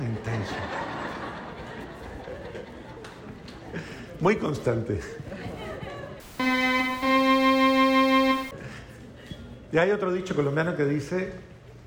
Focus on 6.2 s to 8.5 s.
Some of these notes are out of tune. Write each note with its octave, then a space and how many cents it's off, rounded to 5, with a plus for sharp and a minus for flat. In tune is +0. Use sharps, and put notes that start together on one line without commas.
C4 -40
C4 +20